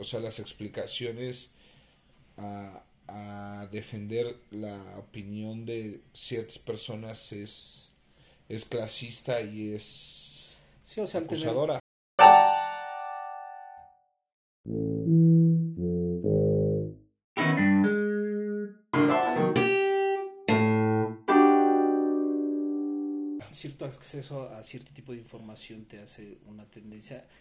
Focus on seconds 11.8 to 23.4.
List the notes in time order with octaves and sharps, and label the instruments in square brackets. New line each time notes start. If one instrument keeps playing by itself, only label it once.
[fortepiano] D5 F#5 G5 A5 A#5
[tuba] A1
E3
F2
G#1
[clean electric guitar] D#3 B3 C#4 D#4 E4 G4
G2 D4
G#3
[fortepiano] A1 D3 E4 A#4 C6
C5 D5 E5 F#5 A5 C6
B3 E4 A5
D#3 F#3
[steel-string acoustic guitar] G4
A2
[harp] D4 D#4 F#4 G4 B4